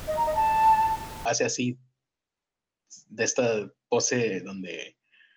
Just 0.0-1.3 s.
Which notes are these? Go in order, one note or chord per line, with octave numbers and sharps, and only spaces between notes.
D#5
A#5
D#5
A5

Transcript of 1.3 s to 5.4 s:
Hace así, de esta pose donde,